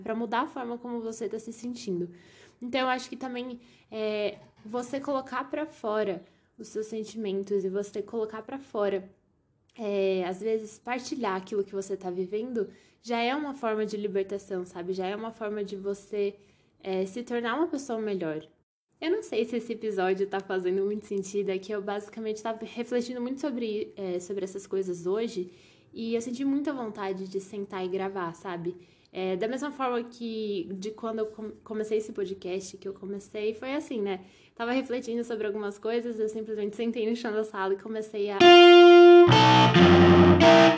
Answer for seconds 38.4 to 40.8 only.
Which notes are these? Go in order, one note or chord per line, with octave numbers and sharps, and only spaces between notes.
F4
B1 A4
F#2 F3
E4 A#4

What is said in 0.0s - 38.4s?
Para mudar a forma como você tá se sentindo. Então, eu acho que também é, você colocar para fora os seus sentimentos e você colocar para fora, é, às vezes, partilhar aquilo que você tá vivendo, já é uma forma de libertação, sabe? Já é uma forma de você é, se tornar uma pessoa melhor. Eu não sei se esse episódio tá fazendo muito sentido, é que eu basicamente estava refletindo muito sobre, é, sobre essas coisas hoje e eu senti muita vontade de sentar e gravar, sabe? É, da mesma forma que de quando eu comecei esse podcast, que eu comecei, foi assim, né? Tava refletindo sobre algumas coisas, eu simplesmente sentei no chão da sala e comecei a,